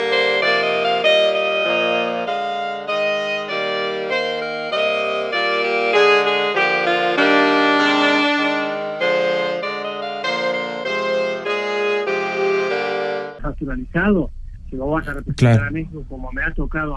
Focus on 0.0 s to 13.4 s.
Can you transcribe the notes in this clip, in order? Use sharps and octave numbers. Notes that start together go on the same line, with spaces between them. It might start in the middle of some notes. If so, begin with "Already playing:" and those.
Already playing: D3 G3 A#3
C5
C3 F3 A#3 D5
D#5
F5
A#2 G3 A#3 D#5
D#5
A#2 F3 A#3
D3 G#3 F5
D#3 G#3 D#5
D#3 G3 A#3 D5
D#3 A#3 C5
A#4
C3 G3 A#3 D#5
A#2 G3 A#3 D5
G4
D3 G#3 G#4
G#4
D3 F3 A#3 G4
F4
D#3 G3 A#3 D4
C3 D#3 G#3
D#3 G#3
D3 F3 G#3 C5
D3 G#3 D5
D#5
F5
D3 F3 A#3 C5
C5
C3 F3 G#3 C5
A#2 G#3 G#4
C3 F3 G#3 G4
D3 G3 A#3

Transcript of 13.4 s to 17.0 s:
naturalizado, si vos vas a representar Claro. a México como me ha tocado